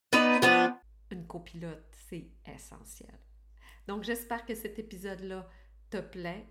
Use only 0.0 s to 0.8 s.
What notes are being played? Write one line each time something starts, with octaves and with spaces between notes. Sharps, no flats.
B3 D#4 B4 D5
F3 B3 D4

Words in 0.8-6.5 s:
une copilote, c'est essentiel. Donc, j'espère que cet épisode-là te plaît.